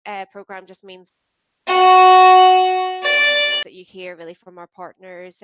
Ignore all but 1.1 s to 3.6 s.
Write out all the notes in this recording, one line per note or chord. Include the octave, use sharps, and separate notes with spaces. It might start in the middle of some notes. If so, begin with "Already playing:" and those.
F#4
D5